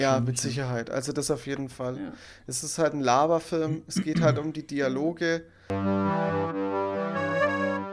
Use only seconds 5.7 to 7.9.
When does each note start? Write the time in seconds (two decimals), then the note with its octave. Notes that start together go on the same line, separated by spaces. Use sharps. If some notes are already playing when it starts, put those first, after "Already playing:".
Already playing: G2
5.83 G3
6.05 E3
6.27 G2
6.49 G2
6.71 G3
6.92 E3
7.14 G2 C#5
7.36 G2 D5
7.47 C#5
7.58 G3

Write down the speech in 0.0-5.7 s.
Ja, mit Sicherheit. Also das auf jeden Fall. Ja. Es ist halt ein Laberfilm. Es geht halt um die Dialoge.